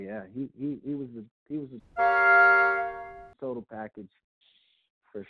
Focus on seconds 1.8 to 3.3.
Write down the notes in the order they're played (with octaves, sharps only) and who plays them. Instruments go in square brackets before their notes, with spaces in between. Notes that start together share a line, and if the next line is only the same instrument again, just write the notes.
[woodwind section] A#3 G4 C#5 F5